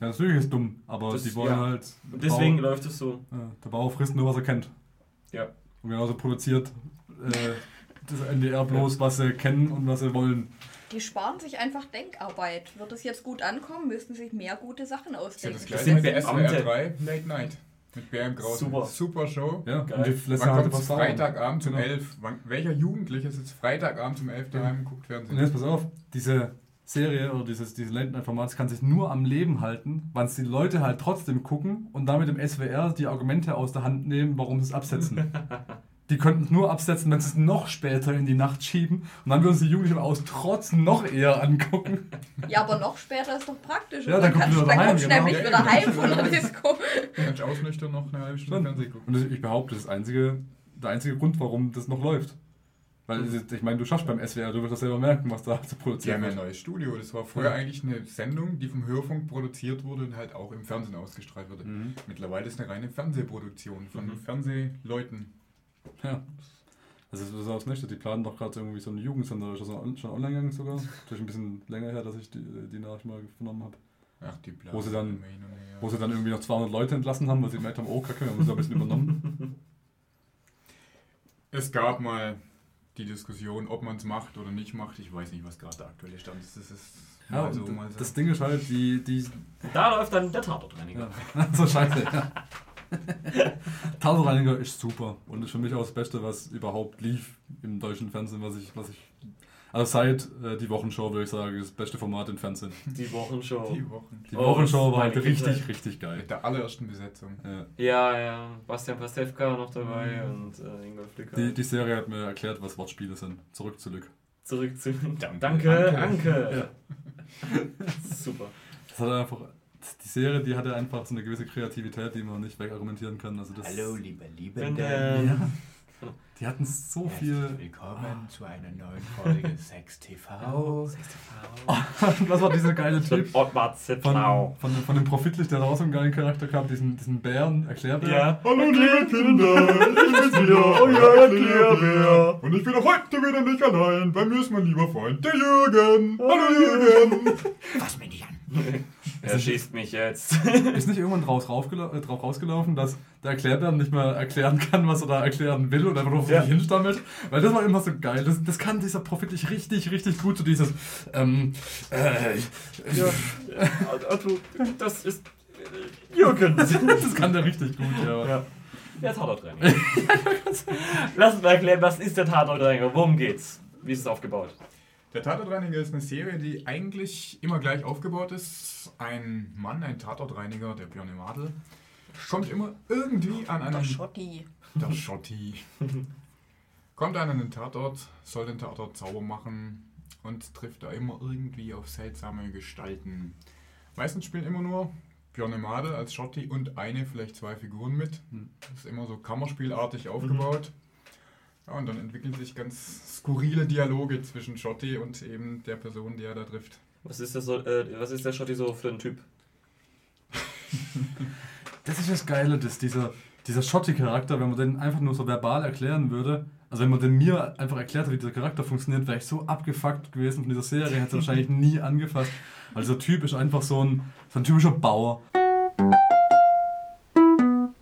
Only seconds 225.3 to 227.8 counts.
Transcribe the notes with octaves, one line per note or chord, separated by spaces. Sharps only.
F#4
G2
G5
F5
F5
E4
B3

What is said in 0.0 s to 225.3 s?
Ja, natürlich ist dumm, aber Das- die wollen ja. halt. Und deswegen Bauer, läuft es so. ja, der Bauer frisst nur, was er kennt. Ja. Und genauso produziert äh, das NDR bloß, was sie kennen und was sie wollen. Die sparen sich einfach Denkarbeit. Wird es jetzt gut ankommen, müssten sich mehr gute Sachen Das ja ausdenken. das Das gleiche sind Beamte. SWR 3 Late Night. Mit BM Grausen. Super. Super Show. Ja, Geil. und die lässt Wann kommt es. Freitagabend um Genau. 11? Wann, welcher Jugendliche sitzt Freitagabend um 11 daheim und guckt Und Fernsehen? jetzt pass auf, diese Serie oder dieses, dieses Late-Night-Format kann sich nur am Leben halten, wann es die Leute halt trotzdem gucken und damit dem SWR die Argumente aus der Hand nehmen, warum sie es absetzen. die könnten es nur absetzen, wenn sie es noch später in die Nacht schieben. Und dann würden sie die Jugendlichen aus Trotz noch eher angucken. Ja, aber noch später ist doch praktisch. Ja, dann kommt wieder dann kommst du genau. nämlich Ja, wieder heim von der Disco. Kannst du ausnüchtern noch eine halbe Stunde Fernsehen gucken. Und ich behaupte, das ist einzige, der einzige Grund, warum das noch läuft. Weil, ich meine, du schaffst beim SWR, du wirst das selber merken, was da zu Die produzieren haben ja ein neues Studio. Das war früher Ja. eigentlich eine Sendung, die vom Hörfunk produziert wurde und halt auch im Fernsehen ausgestrahlt wurde. Mhm. Mittlerweile ist eine reine Fernsehproduktion von Mhm. Fernsehleuten. Ja. Also das ist auch das Nächste. Die planen doch gerade irgendwie so einen Jugendsender, ist das schon schon online gegangen sogar. Das ist ein bisschen länger her, dass ich die, die Nachricht mal vernommen habe. Ach, die Blasen Wo sie dann- her. Wo sie dann irgendwie noch 200 Leute entlassen haben, weil sie gemerkt haben, oh kacke, wir haben uns da ein bisschen übernommen. Es gab mal die Diskussion, ob man es macht oder nicht macht. Ich weiß nicht, was gerade der aktuelle Stand ist. Das ist Ja, mal so, mal so. das Ding ist halt, die, die Da läuft dann der Tatortreiniger. Ja. so scheiße, ja. Tatortreiniger ist super und ist für mich auch das Beste, was überhaupt lief im deutschen Fernsehen, was ich, was ich. Also seit äh, die Wochenshow würde ich sagen, das beste Format im Fernsehen. Die Wochenshow. die Wochen. Die Oh, Wochenshow war meine halt richtig, richtig geil. Mit der allerersten Besetzung. Ja. Ja, ja. Bastian Pastewka noch dabei und äh, Ingolf Lücker. Die, die Serie hat mir erklärt, was Wortspiele sind. Zurück zu Lück. Zurück zu. Danke, Danke, Anke. Anke. Super. Das hat einfach. Die Serie, die hatte einfach so eine gewisse Kreativität, die man nicht wegargumentieren kann. Also das, liebe Wenn der- Ja. Die hatten so viel. willkommen zu einer neuen Folge Sex TV. Was war dieser geile Typ? Ottmar Von, Zittlau. von, von dem Profitlich, der da auch so einen geilen Charakter gehabt, diesen, diesen Bären, Erklärbär. Ja. Hallo liebe Kinder, ich bin's wieder, euer Erklärbär. Und ich bin auch heute wieder nicht allein, bei mir ist mein lieber Freund, der Jürgen. Hallo Jürgen. Fass mich nicht an. Er schießt mich jetzt. Ist nicht irgendwann raufgela äh, drauf rausgelaufen, dass der Erklärbär nicht mehr erklären kann, was er da erklären will und einfach nur vor Ja. sich hinstammelt? Weil das war immer so geil. Das, das kann dieser Profitlich richtig, richtig gut. So dieses, ähm, äh, Ja. Also, das ist äh, Jürgen. das kann der richtig gut, ja. Ja. Der Tatortreiniger. Lass uns mal erklären, was ist der Tatortreiniger? Worum geht's? Wie ist es aufgebaut? Der Tatortreiniger ist eine Serie, die eigentlich immer gleich aufgebaut ist. Ein Mann, ein Tatortreiniger, der Björn Madel, kommt immer irgendwie an einen... Der Schotti. Der Schotti. Kommt an einen Tatort, soll den Tatort sauber machen und trifft da immer irgendwie auf seltsame Gestalten. Meistens spielen immer nur Björn Madel als Schotti und eine, vielleicht zwei Figuren mit. Hm. Das ist immer so kammerspielartig aufgebaut. Ja, und dann entwickeln sich ganz skurrile Dialoge zwischen Schotti und eben der Person, die er da trifft. Was ist, das so, äh, was ist der Schotti so für ein Typ? Das ist das Geile, dass dieser, dieser Schotti-Charakter, wenn man den einfach nur so verbal erklären würde, also wenn man den mir einfach erklärt hat, wie dieser Charakter funktioniert, wäre ich so abgefuckt gewesen von dieser Serie, hätte es wahrscheinlich nie angefasst. Weil dieser Typ ist einfach so ein, so ein typischer Bauer.